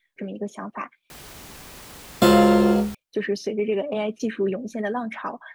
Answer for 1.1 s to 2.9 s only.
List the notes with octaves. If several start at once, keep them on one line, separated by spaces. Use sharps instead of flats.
C#2 F#3 F4 C5 F5